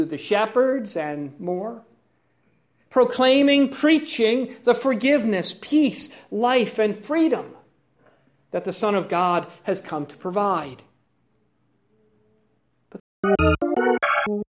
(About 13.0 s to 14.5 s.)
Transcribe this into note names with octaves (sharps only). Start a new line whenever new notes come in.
G3 G4 D#5 F#5
E2 D#4 A4 D#6 F6
D4 F4
B3 F#4 A4 A#4 F#5
D5 E5 F5 G5 G#5 C#6
G#3